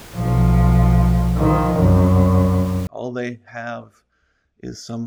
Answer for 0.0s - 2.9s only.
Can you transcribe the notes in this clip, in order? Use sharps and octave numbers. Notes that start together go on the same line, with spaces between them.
B1 F3
D#3 F3
C2 F#2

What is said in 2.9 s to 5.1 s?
All they have is some